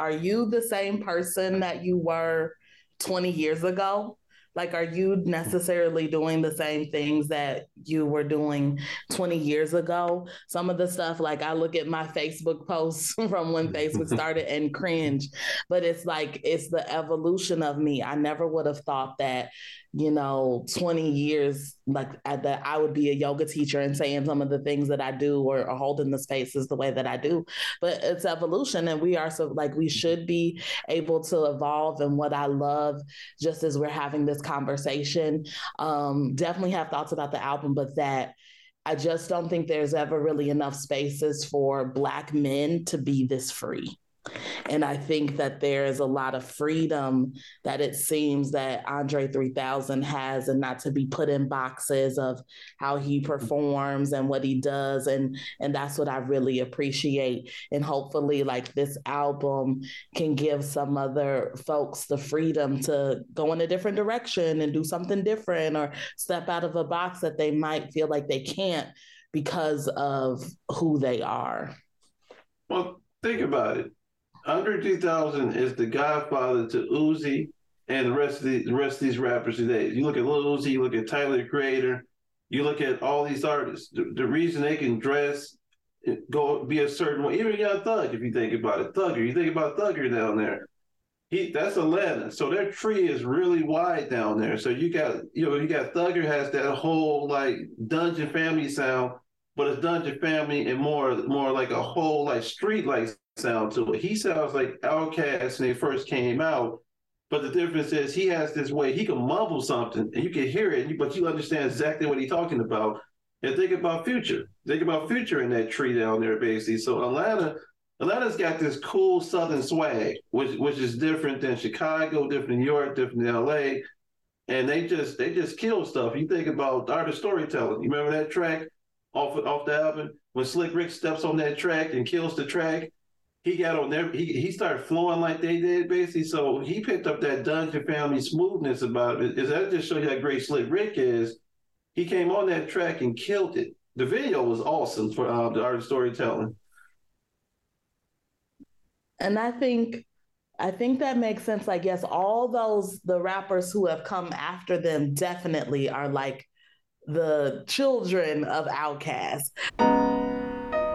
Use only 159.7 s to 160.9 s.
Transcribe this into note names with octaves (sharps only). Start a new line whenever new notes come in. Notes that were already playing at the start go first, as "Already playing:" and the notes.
C#3 G#3 B3 A#5
D#5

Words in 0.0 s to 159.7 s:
Are you the same person that you were 20 years ago? Like, are you necessarily doing the same things that you were doing 20 years ago? Some of the stuff, like, I look at my Facebook posts from when Facebook started and cringe, but it's like, it's the evolution of me. I never would have thought that, you know, 20 years, like, that I would be a yoga teacher and saying some of the things that I do or, or holding the spaces the way that I do. But it's evolution and we are so like we should be able to evolve and what i love just as we're having this conversation um definitely have thoughts about the album but that i just don't think there's ever really enough spaces for black men to be this free and I think that there is a lot of freedom that it seems that Andre 3000 has, and not to be put in boxes of how he performs and what he does. And, and that's what I really appreciate. And hopefully, like this album can give some other folks the freedom to go in a different direction and do something different or step out of a box that they might feel like they can't because of who they are. Well, think about it. Andre 3000 is the godfather to Uzi and the rest of the, the rest of these rappers today. You look at Lil Uzi, you look at Tyler the Creator, you look at all these artists. The, the reason they can dress, eh, go be a certain way, even Young Thug, if you think about it, Thugger, you think about Thugger down there. He that's Atlanta, so their tree is really wide down there. So you got you know you got Thugger has that whole like Dungeon Family sound, but it's Dungeon Family and more more like a whole like street like sound to it. He sounds like Outkast when they first came out, but the difference is he has this way he can mumble something and you can hear it, but you understand exactly what he's talking about. And think about Future. Think about Future in that tree down there, basically. So Atlanta, Atlanta's got this cool Southern swag, which which is different than Chicago, different than New York, different than LA. And they just they just kill stuff. You think about art of storytelling. You remember that track off off the album when Slick Rick steps on that track and kills the track he got on there. He he started flowing like they did, basically. So he picked up that Dungeon Family smoothness about it. Is that just show you how great Slick Rick is? He came on that track and killed it. The video was awesome for uh, the art of storytelling. And I think I think that makes sense. I guess all those the rappers who have come after them definitely are like the children of outcasts.